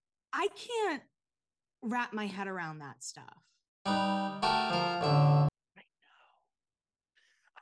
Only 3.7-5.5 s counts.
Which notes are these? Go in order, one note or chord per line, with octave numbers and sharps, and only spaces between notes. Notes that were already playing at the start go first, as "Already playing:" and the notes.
G3 D#4 B4
A3 F#4 G4 A4 A#4
F3 A#4
A1 D3 E5